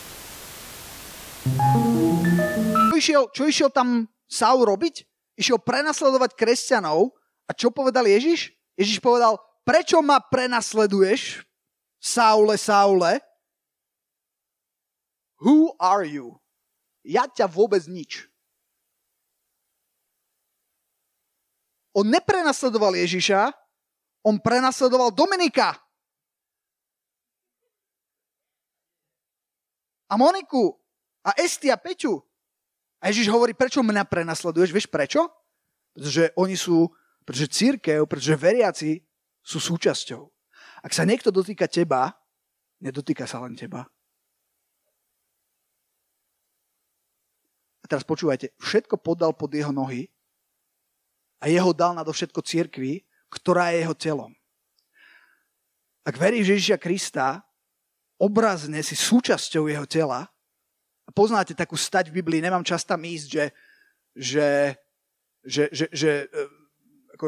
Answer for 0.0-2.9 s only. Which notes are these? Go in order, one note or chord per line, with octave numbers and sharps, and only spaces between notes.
C3
G#5
A#3
E4
F3
A6
D#5
A3
E6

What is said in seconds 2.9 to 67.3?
išiel, čo išiel tam Saul robiť? Išiel prenasledovať kresťanov. A čo povedal Ježiš? Ježiš povedal, prečo ma prenasleduješ, Saule, Saule? Who are you? Ja ťa vôbec nič. On neprenasledoval Ježiša, on prenasledoval Dominika. A Moniku. A Esti a Peťu. A Ježiš hovorí, prečo mňa prenasleduješ? Vieš prečo? Pretože oni sú, pretože církev, pretože veriaci sú súčasťou. Ak sa niekto dotýka teba, nedotýka sa len teba. A teraz počúvajte, všetko podal pod jeho nohy a jeho dal na to všetko církvi, ktorá je jeho telom. Ak veríš Ježiša Krista, obrazne si súčasťou jeho tela, a poznáte takú stať v Biblii, nemám čas tam ísť, že, že, že, že, že e, ako,